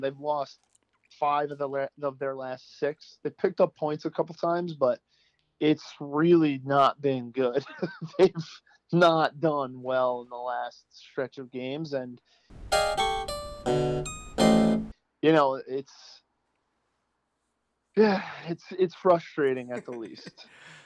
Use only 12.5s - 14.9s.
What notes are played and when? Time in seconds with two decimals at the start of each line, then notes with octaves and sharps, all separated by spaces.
12.72 G#4 D5 D#5 F5 G5 G#5
12.98 G4 A4 C#6
13.28 D5
13.66 B2 D3
14.06 D#6
14.38 A1 A2 F3 D5 D#5 C6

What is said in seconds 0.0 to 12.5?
They've lost five of the la- of their last six. They picked up points a couple times, but it's really not been good. They've not done well in the last stretch of games, and